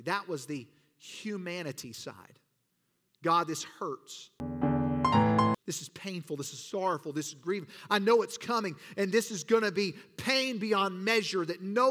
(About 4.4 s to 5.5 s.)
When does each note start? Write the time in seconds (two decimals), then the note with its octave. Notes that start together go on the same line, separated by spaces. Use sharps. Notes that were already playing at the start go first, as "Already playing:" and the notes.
Already playing: E2 D3
4.62 E2 D3
5.05 C6
5.12 A2 E3 A#5
5.39 C6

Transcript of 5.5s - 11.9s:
This is painful. This is sorrowful. This is grieving. I know it's coming, and this is going to be pain beyond measure that no